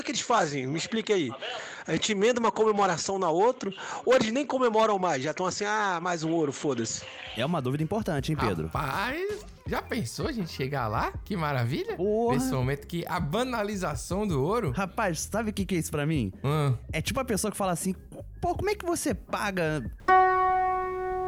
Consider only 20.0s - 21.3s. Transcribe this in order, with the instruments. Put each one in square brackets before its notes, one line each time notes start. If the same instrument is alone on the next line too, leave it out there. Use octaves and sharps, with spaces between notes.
[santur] F#4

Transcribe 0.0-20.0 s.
que eles fazem? Me explique aí. A gente emenda uma comemoração na outra, ou eles nem comemoram mais, já estão assim, ah, mais um ouro, foda-se. É uma dúvida importante, hein, Pedro? Rapaz, já pensou a gente chegar lá? Que maravilha! Porra. Nesse momento que a banalização do ouro. Rapaz, sabe o que, que é isso pra mim? Hum. É tipo a pessoa que fala assim: pô, como é que você paga